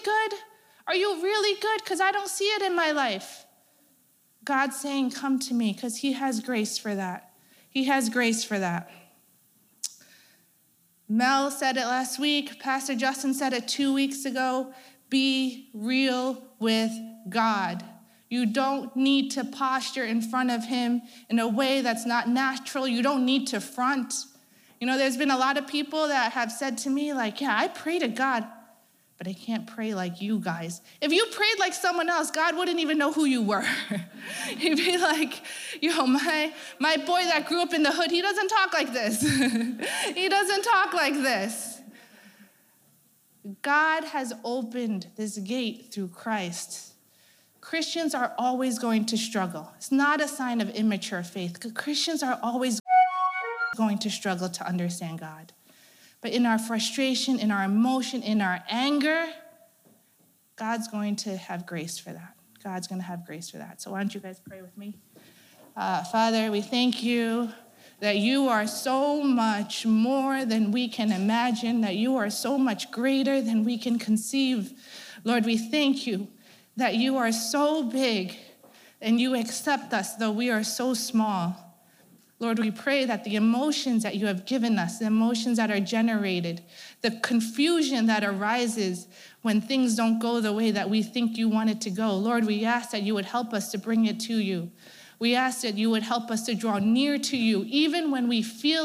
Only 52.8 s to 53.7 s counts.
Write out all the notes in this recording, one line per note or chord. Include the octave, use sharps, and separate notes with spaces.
F#5
C#6
F#5
A#4
F6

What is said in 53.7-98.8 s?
going to struggle to understand God. But in our frustration, in our emotion, in our anger, God's going to have grace for that. God's going to have grace for that. So, why don't you guys pray with me? Uh, Father, we thank you that you are so much more than we can imagine, that you are so much greater than we can conceive. Lord, we thank you that you are so big and you accept us, though we are so small. Lord, we pray that the emotions that you have given us, the emotions that are generated, the confusion that arises when things don't go the way that we think you want it to go, Lord, we ask that you would help us to bring it to you. We ask that you would help us to draw near to you, even when we feel